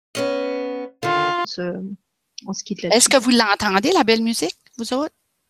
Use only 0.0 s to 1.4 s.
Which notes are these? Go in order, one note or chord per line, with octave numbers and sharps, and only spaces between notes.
B3 C#4 D#5
D3 D#3 F4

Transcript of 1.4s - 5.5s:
se, on se quitte là Est-ce que vous l'entendez, la belle musique, vous autres?